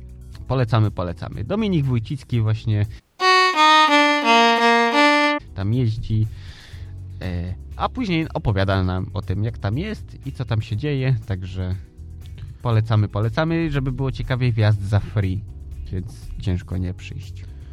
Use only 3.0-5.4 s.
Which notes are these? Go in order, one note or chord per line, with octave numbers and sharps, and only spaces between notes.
F#4
D#4
D4
A#3
A#3
D4